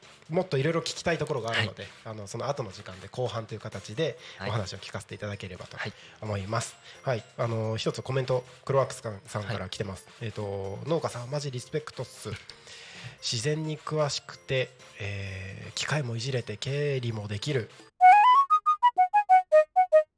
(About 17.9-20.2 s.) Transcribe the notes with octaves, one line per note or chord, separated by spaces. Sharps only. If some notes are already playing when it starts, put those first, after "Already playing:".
F#5
G#5
B5
C#6
D#6
D#6
B5
F#5
G#5
F#5
D#5
F#5
D#5